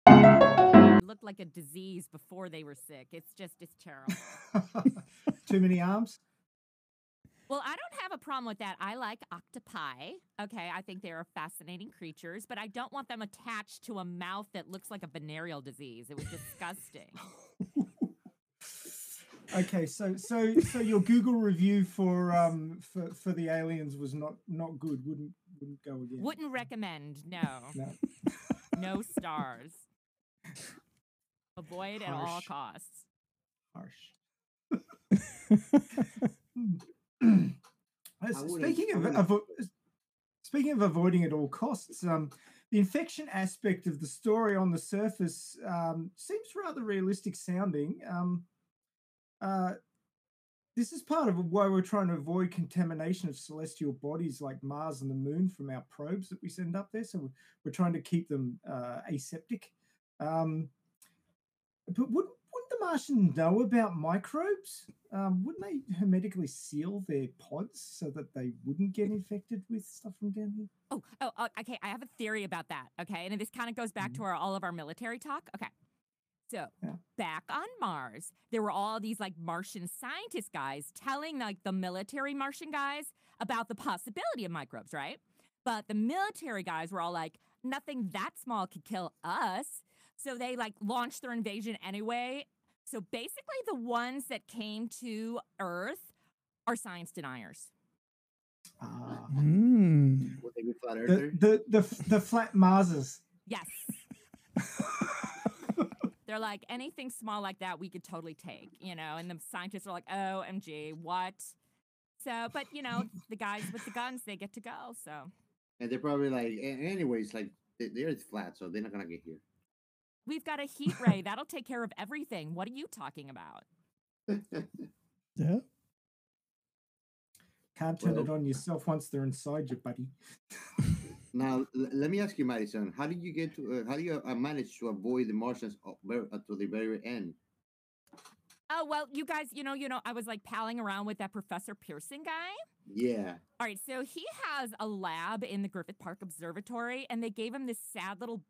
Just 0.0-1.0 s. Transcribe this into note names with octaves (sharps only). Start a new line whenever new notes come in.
C#2 C#3 G#3 F#5
E5
C#5
F#4
G#2 F#3 E4